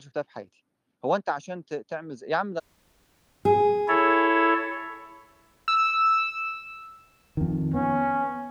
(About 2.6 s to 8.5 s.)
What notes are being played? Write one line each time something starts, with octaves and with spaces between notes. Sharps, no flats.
G#4
E4 A4 C#5
E6
F2 D#3
B3 C#4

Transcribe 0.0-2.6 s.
شفتها في حياتي. هو أنت عشان تعمل. يا عم ده